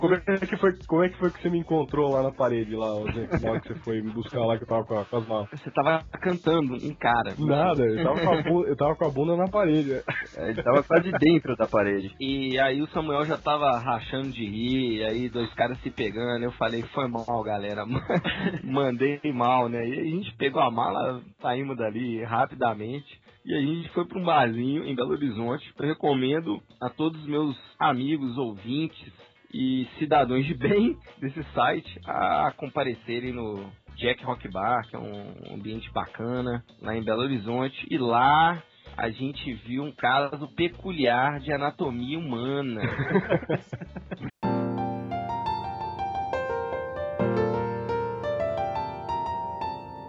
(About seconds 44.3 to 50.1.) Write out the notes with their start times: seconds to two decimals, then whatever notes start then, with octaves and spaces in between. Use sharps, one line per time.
44.43 A#2 G3 C4 A5
44.78 G5
45.11 F5
45.29 A#5
45.46 A5
45.64 G5
45.81 A5
45.99 G5
46.15 G5
46.33 C5
46.49 A#4
46.73 C5
46.96 D5
47.19 A#2 G3 A#3 C5
47.37 A4
47.54 A#4
47.89 A#4
48.23 D5
48.40 E5
48.57 G5
48.75 A5
49.09 A#5
49.26 A#5
49.61 A5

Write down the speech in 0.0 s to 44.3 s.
como é que foi, como é que foi que você me encontrou lá na parede, lá, na hora que você foi me buscar lá que eu tava com, a- com as malas? Você tava cantando um cara. Nada, eu tava, com a bunda, eu tava com a bunda na parede. É, Ele tava quase dentro da parede. E aí o Samuel já tava rachando de rir, e aí dois caras se pegando, eu falei, foi mal, galera. Mandei mal, né? E a gente pegou a mala, saímos dali rapidamente. E a gente foi para um barzinho em Belo Horizonte. Eu recomendo a todos os meus amigos, ouvintes e cidadãos de bem desse site a comparecerem no Jack Rock Bar, que é um ambiente bacana, lá em Belo Horizonte. E lá a gente viu um caso peculiar de anatomia humana.